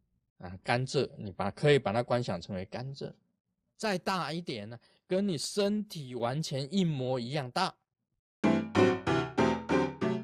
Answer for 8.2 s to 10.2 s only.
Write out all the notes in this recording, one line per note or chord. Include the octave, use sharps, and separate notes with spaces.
G2 E3 A3 C4
A1 G2 F#3 C4 F#4
D2 C3 E3
E2 B2 A3 C4 G4
E2 D3 F#3 C4 G4
C3 F#3 A3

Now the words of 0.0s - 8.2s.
啊甘蔗，你把可以把它观想成为甘蔗。再大一点呢，跟你身体完全一模一样大，